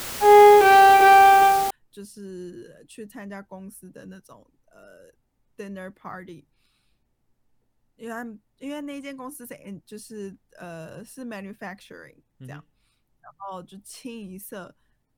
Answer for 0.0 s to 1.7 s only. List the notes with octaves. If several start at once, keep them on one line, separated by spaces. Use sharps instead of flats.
G#4
G4
G4